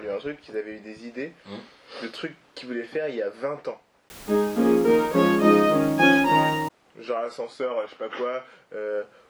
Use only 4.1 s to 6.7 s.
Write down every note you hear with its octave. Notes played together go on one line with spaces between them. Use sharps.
G#3 D#4 G#4
F3 A#3 C#4 G#4
D#3 A#3 D#4 A#4
F3 G#3 C#4 C#5
F3 G#3 D#4 D#5
D#3 C#4
F3 C#4 G#5
D#3 C#4 A#5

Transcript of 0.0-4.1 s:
lu un truc, qu'ils avaient eu des idées Mhm. de trucs qu'ils voulaient faire il y a 20 ans.